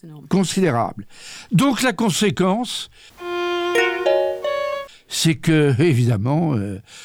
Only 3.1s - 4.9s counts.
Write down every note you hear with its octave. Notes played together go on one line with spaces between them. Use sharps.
F4
F#4 A#4
C#5 D#5 G#5
C#5 D5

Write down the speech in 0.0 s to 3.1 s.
Considérable. Donc la conséquence,